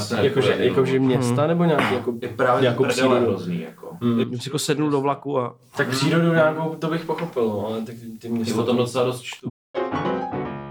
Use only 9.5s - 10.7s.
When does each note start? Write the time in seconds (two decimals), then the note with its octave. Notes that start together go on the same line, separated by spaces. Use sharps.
9.74 C4 F4 F#4 G#4 C5 C#5
9.91 A1 E2 D3 B3 B4 C#6
10.05 F#3 G#3 C4 F4 B4
10.17 G5 G#5
10.31 C2 D3 B3 F#4
10.45 C#2